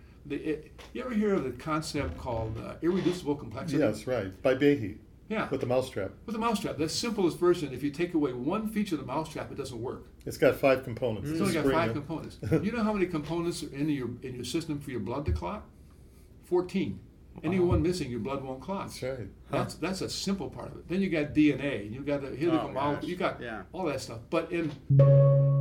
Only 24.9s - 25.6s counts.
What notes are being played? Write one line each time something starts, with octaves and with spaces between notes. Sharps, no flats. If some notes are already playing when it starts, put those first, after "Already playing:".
Already playing: C#3
C#5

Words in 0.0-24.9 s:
The, it, you ever hear of the concept called uh, irreducible complexity? Yes, right. By Behe Yeah. with the mousetrap. With the mousetrap, the simplest version, if you take away one feature of the mousetrap, it doesn't work. It's got five components. It's only got five yeah. components. you know how many components are in your in your system for your blood to clot? Fourteen. Any one missing, your blood won't clot. That's right. That's that's a simple part of it. Then you got DNA, and you got the helical Oh, molecule, you got Yeah. all that stuff. But in